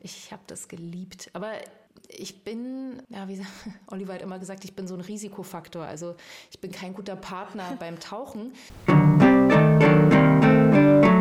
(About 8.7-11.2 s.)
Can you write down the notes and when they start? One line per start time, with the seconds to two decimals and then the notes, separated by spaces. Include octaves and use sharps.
8.88 D#2 D3 F#3
9.20 C3 G3 C4 G4 D5
9.50 D#3 A3 D#4 A4 D5
9.81 D#3 F#3 A#3 D4 A4
10.11 C3 D#3 G3 A#3
10.42 D#3 A3 C4
10.72 D3 G3 D4
11.03 F#3 A3